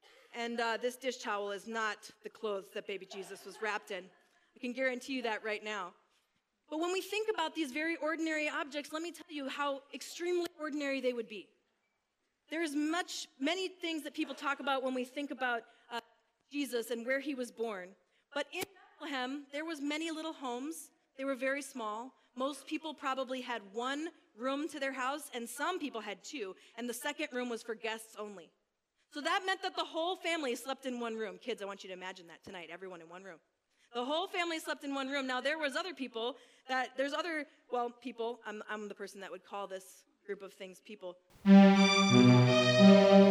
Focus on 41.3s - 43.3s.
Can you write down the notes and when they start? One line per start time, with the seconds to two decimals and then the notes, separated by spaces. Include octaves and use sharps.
41.44 G3
41.74 D6
42.09 B2
42.45 D#5
42.78 G3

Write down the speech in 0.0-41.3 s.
and uh, this dish towel is not the clothes that baby Jesus was wrapped in. I can guarantee you that right now. But when we think about these very ordinary objects, let me tell you how extremely ordinary they would be. There's much, many things that people talk about when we think about uh, Jesus and where he was born. But in Bethlehem, there was many little homes. They were very small. Most people probably had one room to their house, and some people had two, and the second room was for guests only. So that meant that the whole family slept in one room. Kids, I want you to imagine that tonight, everyone in one room. The whole family slept in one room. Now there was other people that there's other well people. I'm I'm the person that would call this group of things people.